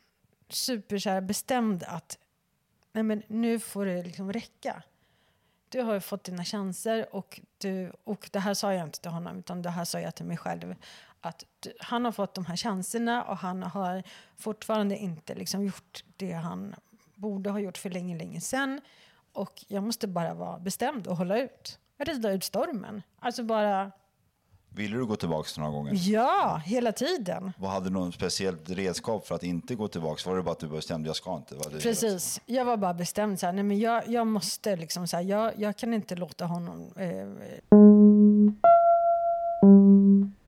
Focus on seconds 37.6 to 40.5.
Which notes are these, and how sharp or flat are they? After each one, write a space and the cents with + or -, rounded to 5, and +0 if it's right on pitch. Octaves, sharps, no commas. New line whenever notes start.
G#3 +5
F5 -40
G3 +15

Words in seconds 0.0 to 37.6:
super så här, bestämd att nej men nu får det liksom räcka du har fått dina chanser och, du, och det här sa jag inte till honom utan det här sa jag till mig själv. Att du, han har fått de här chanserna och han har fortfarande inte liksom gjort det han borde ha gjort för länge, länge sedan. Och jag måste bara vara bestämd och hålla ut. Rida ut stormen. Alltså bara Ville du gå tillbaka några gånger? Ja, hela tiden. Vad hade du något speciellt redskap för att inte gå tillbaka? Var det bara att du bestämde jag ska inte? Precis, jag var bara bestämd. Så här, nej, men jag, jag måste liksom, så här, jag, jag kan inte låta honom, eh,